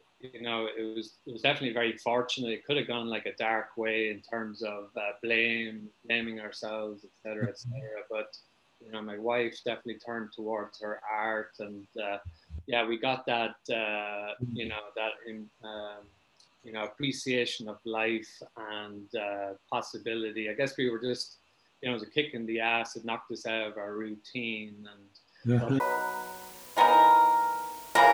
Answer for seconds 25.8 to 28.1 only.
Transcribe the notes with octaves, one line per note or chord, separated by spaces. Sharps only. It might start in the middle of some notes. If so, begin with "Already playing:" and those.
Already playing: F#3 B3 D#4 B4
E3 B3 D#4 A#4
C#3 E3 A#3 A#4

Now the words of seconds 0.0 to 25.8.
you know, it was it was definitely very fortunate. It could have gone like a dark way in terms of uh, blame, blaming ourselves, etc., etc. But you know, my wife definitely turned towards her art, and uh, yeah, we got that, uh, you know, that in. Um, you know, appreciation of life and uh, possibility. I guess we were just, you know, it was a kick in the ass. It knocked us out of our routine, and uh-huh.